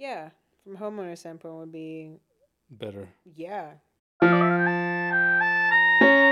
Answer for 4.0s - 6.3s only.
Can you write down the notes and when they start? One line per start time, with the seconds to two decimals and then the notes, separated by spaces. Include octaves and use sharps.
4.22 F3 F5
4.33 D5
4.41 E5
4.50 F5
4.58 G5
4.66 A5
5.11 G5
5.41 A5
5.71 A#5
6.01 C#4